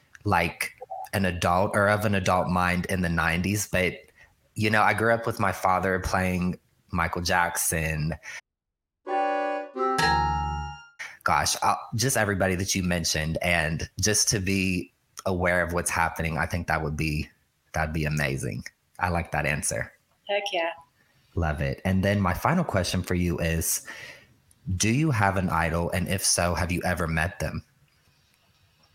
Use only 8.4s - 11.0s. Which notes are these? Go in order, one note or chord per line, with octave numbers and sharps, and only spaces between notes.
D4 F#4 B4 C#5 G5 A6
C4 F#4 G4 E6
D2 E3 G#5 A#5 F6